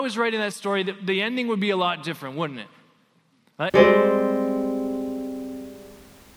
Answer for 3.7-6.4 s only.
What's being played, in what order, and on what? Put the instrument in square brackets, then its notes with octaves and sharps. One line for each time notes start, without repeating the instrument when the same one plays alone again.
[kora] G3 G#3 C4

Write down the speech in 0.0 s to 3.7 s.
was writing that story, the, ending would be a lot different, wouldn't it? Uh,